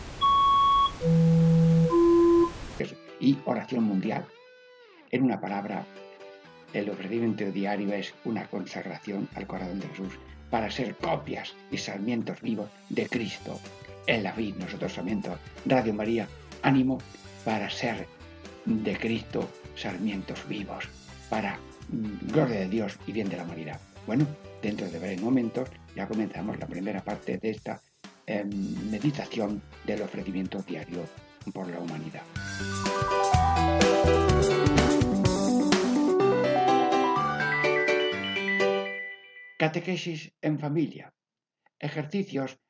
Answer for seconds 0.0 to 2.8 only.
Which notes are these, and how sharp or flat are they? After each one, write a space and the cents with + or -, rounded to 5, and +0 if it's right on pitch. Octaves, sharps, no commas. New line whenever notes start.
C#6 +0
E3 -5
F4 -45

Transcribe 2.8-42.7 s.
eso. Y oración mundial. En una palabra, el ofrecimiento diario es una consagración al corazón de Jesús para ser copias y sarmientos vivos de Cristo. En la vida, nosotros sarmientos, Radio María, ánimo para ser de Cristo sarmientos vivos para mm, gloria de Dios y bien de la humanidad. Bueno, dentro de breves momentos ya comenzamos la primera parte de esta em, meditación del ofrecimiento diario por la humanidad. Catequesis en familia. Ejercicios